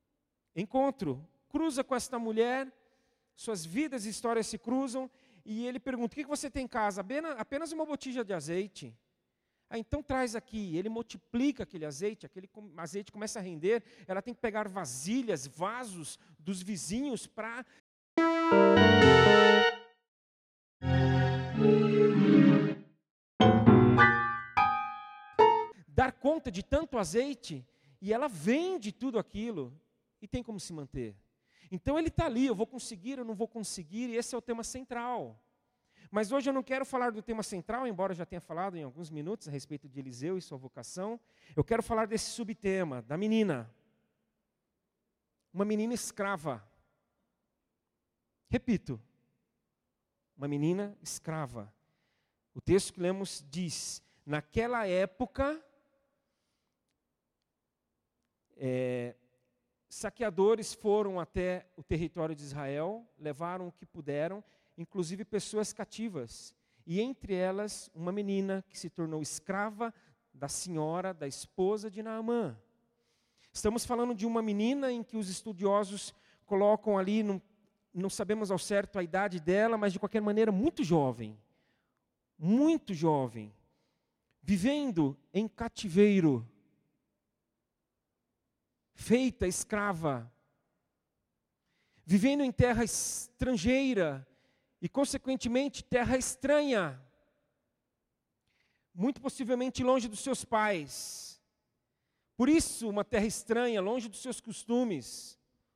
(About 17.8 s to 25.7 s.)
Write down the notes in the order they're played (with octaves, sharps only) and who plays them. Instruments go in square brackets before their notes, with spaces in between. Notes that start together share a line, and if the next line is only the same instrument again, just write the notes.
[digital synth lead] E4
[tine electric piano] G3 A#4
[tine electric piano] G2 A3 [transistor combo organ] A#4 F#5
[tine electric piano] F2 C3 [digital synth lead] A4
[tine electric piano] G#3
[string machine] F2 C3 C4 F#5 A#5 G#6
D3 A3 G#4 E6
D3 D#3 G3 G#3 C#4 D#4
[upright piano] D#1 A2 C5 F#5 G7
C#2 G#2 B2
G#5 D6 F#6 G6 A6 B6
G5 G#5 D#6 D7
A4 A#5